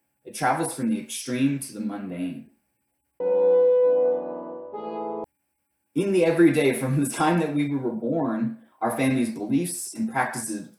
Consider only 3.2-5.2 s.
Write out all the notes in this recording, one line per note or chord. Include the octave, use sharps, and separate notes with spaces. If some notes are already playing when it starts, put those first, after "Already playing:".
Already playing: G#2 F#3 C#4 B4
F#2 E3 B3 D4
G#2 E3 A3 G#4